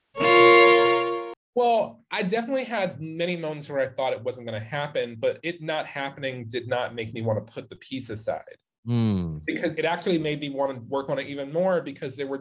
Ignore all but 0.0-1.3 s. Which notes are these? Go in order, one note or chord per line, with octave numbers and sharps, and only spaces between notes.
F4 A#4 C#5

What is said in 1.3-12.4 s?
Well, I definitely had many moments where I thought it wasn't going to happen, but it not happening did not make me want to put the piece aside Hmm. because it actually made me want to work on it even more because there were